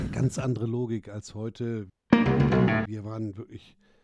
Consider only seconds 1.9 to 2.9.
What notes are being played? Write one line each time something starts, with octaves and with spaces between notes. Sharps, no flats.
A#3
C2
C#2
B1
A2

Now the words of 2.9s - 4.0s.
Wir waren wirklich,